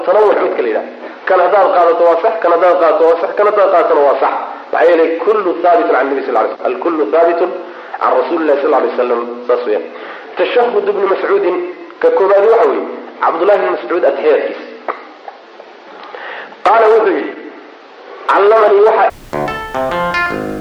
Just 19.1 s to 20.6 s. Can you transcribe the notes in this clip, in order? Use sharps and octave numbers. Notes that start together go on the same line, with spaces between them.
D2
A4
C3
F3
F4
G#1